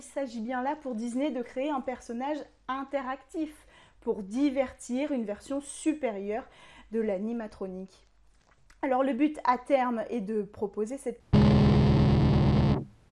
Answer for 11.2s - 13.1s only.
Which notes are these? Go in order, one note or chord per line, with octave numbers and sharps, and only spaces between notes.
D#1 C#2 G#3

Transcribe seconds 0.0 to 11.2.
s'agit bien là pour Disney de créer un personnage interactif pour divertir une version supérieure de l'animatronique. Alors le but à terme est de proposer cette